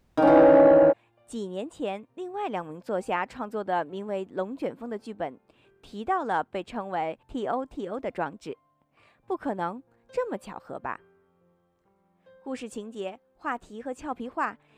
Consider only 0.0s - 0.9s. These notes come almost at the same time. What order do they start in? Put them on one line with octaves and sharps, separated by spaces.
D#3 C#4 E3